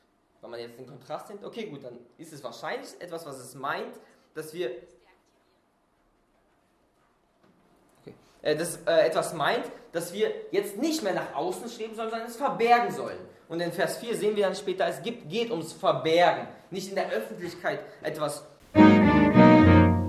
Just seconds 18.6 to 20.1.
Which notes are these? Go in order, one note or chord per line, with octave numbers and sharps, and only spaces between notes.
G#2 F#3 A#3 D#4
D#2 D#3 G#3 D4
B2 F#3 A#3 D#4
F#2 F3 A#3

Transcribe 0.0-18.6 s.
Wenn man jetzt den Kontrast nimmt, okay, gut, dann ist es wahrscheinlich etwas, was es meint, dass wir. Okay, äh, äh, etwas meint, dass wir jetzt nicht mehr nach außen streben sollen, sondern es verbergen sollen. Und in Vers 4 sehen wir dann später, es gibt, geht ums Verbergen. Nicht in der Öffentlichkeit etwas